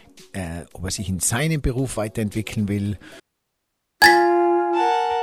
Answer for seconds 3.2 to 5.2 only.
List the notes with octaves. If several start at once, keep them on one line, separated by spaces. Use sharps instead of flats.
F4 G#5 G#6 A6 B6
A#4 F#5 A5